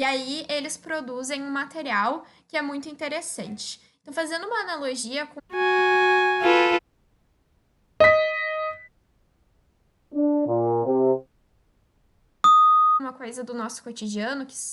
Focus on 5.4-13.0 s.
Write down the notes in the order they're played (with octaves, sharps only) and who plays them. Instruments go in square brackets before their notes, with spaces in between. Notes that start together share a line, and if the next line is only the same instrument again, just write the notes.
[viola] F#4 G#5
[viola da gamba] F4 A4 B4
[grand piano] D#5 B6
[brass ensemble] D4
A#2
C3
[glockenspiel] D#6